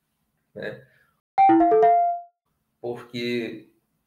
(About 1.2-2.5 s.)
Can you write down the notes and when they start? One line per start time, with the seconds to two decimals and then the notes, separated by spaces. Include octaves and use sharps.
1.38 G5
1.49 E4
1.60 F5
1.71 A4
1.83 F5